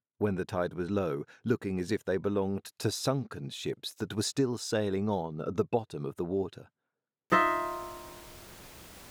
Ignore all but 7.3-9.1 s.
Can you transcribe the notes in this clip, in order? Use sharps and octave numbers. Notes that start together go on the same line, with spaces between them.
D#4 F4 E5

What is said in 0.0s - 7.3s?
when the tide was low, looking as if they belonged to sunken ships that were still sailing on at the bottom of the water.